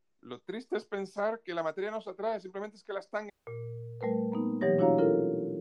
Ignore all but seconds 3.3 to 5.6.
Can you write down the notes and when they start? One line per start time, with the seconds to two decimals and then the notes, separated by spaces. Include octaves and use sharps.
3.47 A#2
4.01 G3 A3 A#4 B4
4.32 A#3 B3 D#4
4.61 B2 E3 F#3 G4 C#5 A#6
4.78 D4 E4 F#4 C#5 F5 A#5
4.98 C#4 E4 F4 A4 A#4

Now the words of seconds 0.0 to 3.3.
Lo triste es pensar que la materia no se atrae, simplemente es que la están